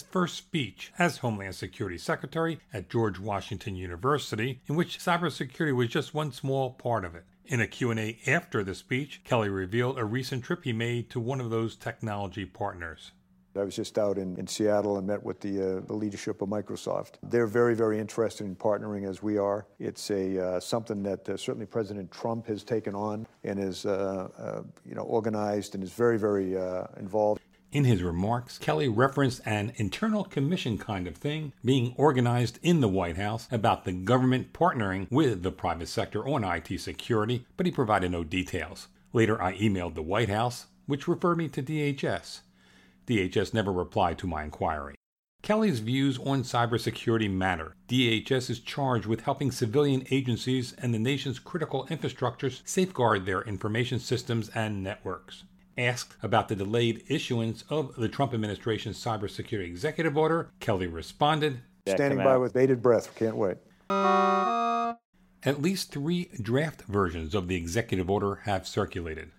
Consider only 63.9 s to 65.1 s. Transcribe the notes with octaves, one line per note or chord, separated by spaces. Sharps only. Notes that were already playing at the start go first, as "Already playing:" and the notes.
Already playing: G3 D#6
F#4
A#3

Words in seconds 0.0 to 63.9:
first speech as Homeland Security Secretary at George Washington University, in which cybersecurity was just one small part of it. In a Q&A after the speech, Kelly revealed a recent trip he made to one of those technology partners. I was just out in, in Seattle and met with the, uh, the leadership of Microsoft. They're very, very interested in partnering as we are. It's a uh, something that uh, certainly President Trump has taken on and is uh, uh, you know organized and is very, very uh, involved. In his remarks, Kelly referenced an internal commission kind of thing being organized in the White House about the government partnering with the private sector on IT security, but he provided no details. Later, I emailed the White House, which referred me to DHS. DHS never replied to my inquiry. Kelly's views on cybersecurity matter. DHS is charged with helping civilian agencies and the nation's critical infrastructures safeguard their information systems and networks. Asked about the delayed issuance of the Trump administration's cybersecurity executive order, Kelly responded Standing by with bated breath. Can't wait.